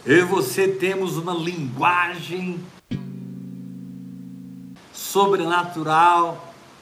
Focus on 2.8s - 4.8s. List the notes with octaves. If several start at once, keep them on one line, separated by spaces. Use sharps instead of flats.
C3 F#3 A#3 B3